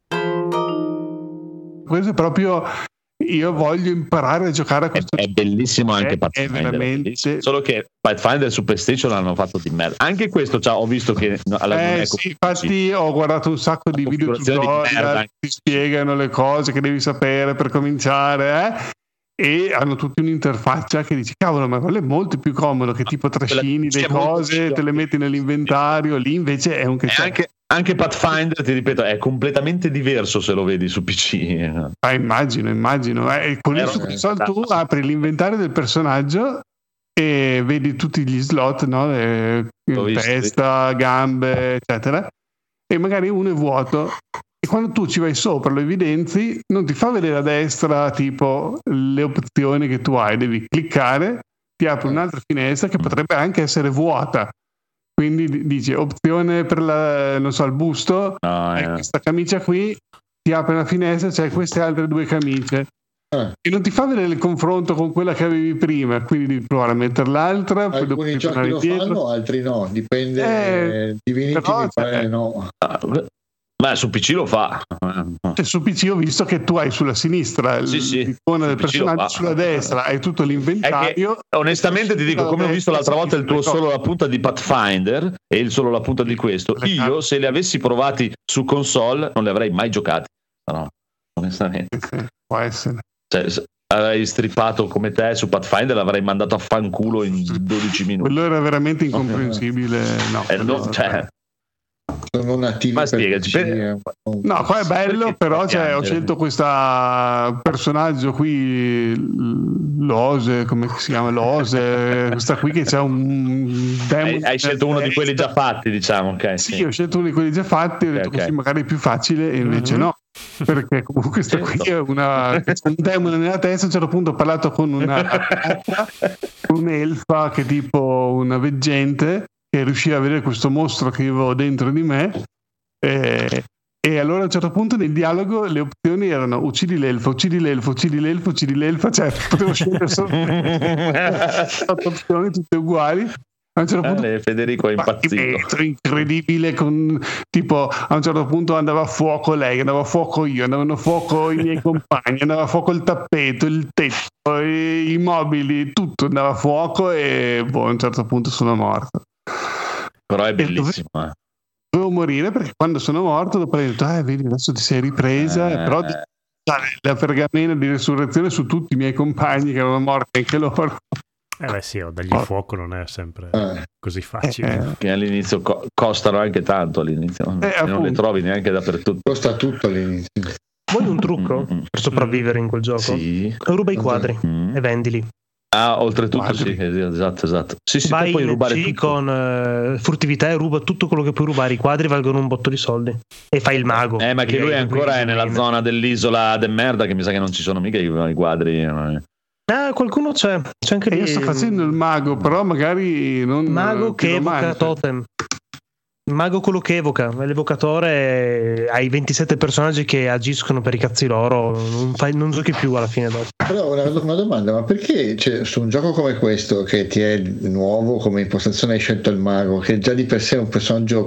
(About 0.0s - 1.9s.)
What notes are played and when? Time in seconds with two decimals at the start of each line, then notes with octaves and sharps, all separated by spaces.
0.11 E3 F3 F4 G#4 C5 B5
0.52 A#4 D#5 D6
0.68 D#4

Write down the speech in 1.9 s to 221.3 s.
Questo è proprio io voglio imparare a giocare a È, questo è bellissimo anche È- è Pathfinder. è veramente- bellissimo. Solo che Pathfinder su PlayStation l'hanno fatto di merda. Anche questo cioè, ho visto che alla Eh è sì, infatti ho guardato un sacco di video tutorial merda. che ti spiegano le cose che devi sapere per cominciare eh? E hanno tutti un'interfaccia che dici cavolo ma quello è molto più comodo che tipo trascini le cose te le metti nell'inventario lì invece è un che anche, anche Pathfinder, ti ripeto, è completamente diverso se lo vedi su PC. Ah, immagino, immagino. Eh, con il Supersol tu apri l'inventario del personaggio e vedi tutti gli slot, no? Eh, visto, testa, gambe, eccetera. E magari uno è vuoto. E quando tu ci vai sopra, lo evidenzi, non ti fa vedere a destra tipo le opzioni che tu hai, devi cliccare, ti apre un'altra finestra che potrebbe anche essere vuota. Quindi di- dice opzione per la, non so, il busto, No, e eh, questa camicia qui ti apre una finestra, c'è queste altre due camicie. Ah. E non ti fa vedere il confronto con quella che avevi prima, quindi devi provare a mettere l'altra, poi dopo Alcuni devi giochi lo fanno, altri no, dipende. Eh, Divinity però, mi pare eh, no. Ma su PC lo fa. Cioè, su PC ho visto che tu hai sulla sinistra Sì, sì, l'icona del PC lo personaggio, sulla destra hai tutto l'inventario. che, onestamente ti dico, come ho visto l'altra volta il tuo solo la punta di Pathfinder e il solo la punta di questo, io se li avessi provati su console non li avrei mai giocati. No, onestamente. Sì, sì, può essere. Cioè, avrei strippato come te su Pathfinder l'avrei mandato a fanculo in 12 minuti. Quello era veramente incomprensibile. No, Eh, no, cioè, Sono nativi Ma spiegaci, per-. No, qua è bello, però cioè, ho scelto questo personaggio qui, Lose, come si chiama? Lose, questa qui che c'è un hai, hai scelto uno di quelli già fatti, diciamo, ok? Sì, ho scelto uno di quelli già fatti, ho detto Ok. così magari è più facile e invece Mhm. no. Perché comunque questa qui è una c'è un demone nella testa. A un certo punto ho parlato con una un'elfa che è tipo una veggente che riusciva a vedere questo mostro che avevo dentro di me. E, e allora a un certo punto nel dialogo le opzioni erano uccidi l'elfa, uccidi l'elfa, uccidi l'elfa, uccidi l'elfa, cioè potevo scegliere solo otto opzioni tutte uguali. A un certo punto Eh, Federico è impazzito. Incredibile con tipo a un certo punto andava a fuoco lei andava a fuoco io andavano a fuoco i miei compagni andava a fuoco il tappeto il tetto i, i mobili tutto andava a fuoco e boh, a un certo punto sono morto Però è bellissimo. eh. dovevo morire perché quando sono morto dopo ho detto eh vedi adesso ti sei ripresa Eh, però la pergamena di resurrezione su tutti i miei compagni che erano morti anche loro Eh beh sì, o dargli fuoco non è sempre Eh. così facile. Eh, Che all'inizio co- costano anche tanto all'inizio. Eh, non le trovi neanche dappertutto. Costa tutto all'inizio. Vuoi un trucco Mm, mm, per sopravvivere in quel gioco? Sì. Ruba i quadri Mm. e vendili. Ah, oltretutto Quadri. sì, esatto, esatto. Sì, sì, Vai puoi rubare C tutto. con eh, furtività e ruba tutto quello che puoi rubare. I quadri valgono un botto di soldi. E fai il mago. Eh, ma che lui ancora è nella zona dell'isola de merda che mi sa che non ci sono mica i, i quadri. eh. Ah, qualcuno c'è. C'è anche lì. io sto facendo il mago però magari non Mago che evoca piromante. totem. Mago quello che evoca. L'evocatore hai 27 personaggi che agiscono per i cazzi loro. Non, fai- non giochi più alla fine dopo. Però una, una domanda, ma perché cioè, su un gioco come questo che ti è nuovo come impostazione hai scelto il mago, che già di per sé è un personaggio